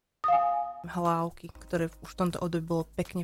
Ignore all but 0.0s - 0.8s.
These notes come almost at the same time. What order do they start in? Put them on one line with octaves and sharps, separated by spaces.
D#6 F5 G#5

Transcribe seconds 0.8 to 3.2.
hlávky, ktoré už v tomto období bolo pekne